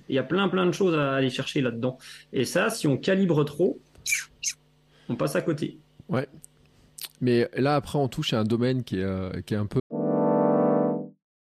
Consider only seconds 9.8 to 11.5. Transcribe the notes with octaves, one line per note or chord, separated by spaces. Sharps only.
D#3 G3 A3 B3 D4